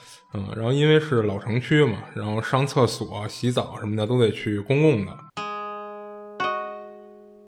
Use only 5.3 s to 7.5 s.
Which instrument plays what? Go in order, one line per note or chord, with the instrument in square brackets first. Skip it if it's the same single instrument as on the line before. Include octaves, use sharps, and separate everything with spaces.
[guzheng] G#3
[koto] F#4 D#5